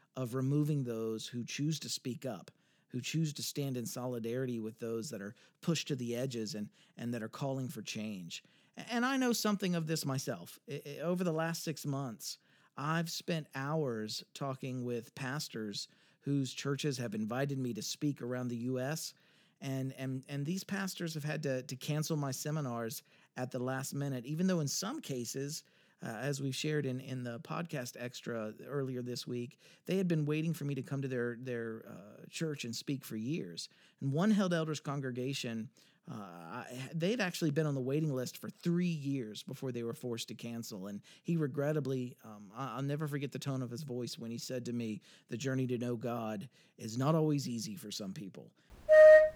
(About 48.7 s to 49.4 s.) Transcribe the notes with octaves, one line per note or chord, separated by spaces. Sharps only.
D#5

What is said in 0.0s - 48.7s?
of removing those who choose to speak up, who choose to stand in solidarity with those that are pushed to the edges and, and that are calling for change. And I know something of this myself. over the last six months, I've spent hours talking with pastors whose churches have invited me to speak around the U.S. And, and, and these pastors have had to, to cancel my seminars at the last minute, even though in some cases, uh, as we've shared in, in the podcast extra earlier this week, they had been waiting for me to come to their, their uh, church and speak for years. And one held elders congregation uh, they'd actually been on the waiting list for three years before they were forced to cancel. And he regrettably, um, I'll never forget the tone of his voice when he said to me, The journey to know God is not always easy for some people.